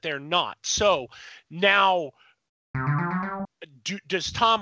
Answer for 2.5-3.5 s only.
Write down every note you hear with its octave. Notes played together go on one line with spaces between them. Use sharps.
C3
D3
F3
F#3
G3